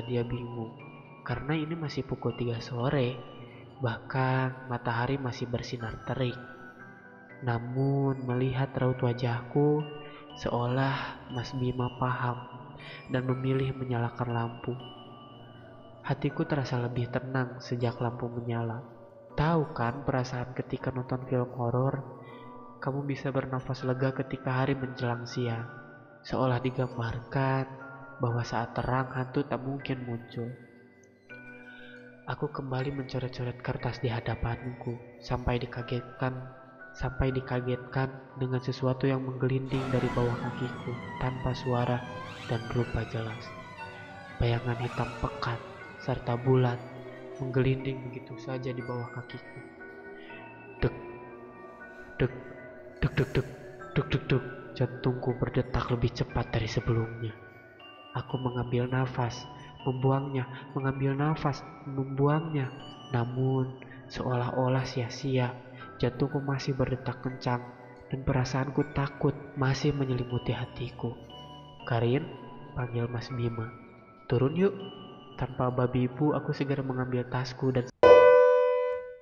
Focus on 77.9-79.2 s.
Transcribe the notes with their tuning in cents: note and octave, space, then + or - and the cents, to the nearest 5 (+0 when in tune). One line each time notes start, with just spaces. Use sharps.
B4 +15 D5 -10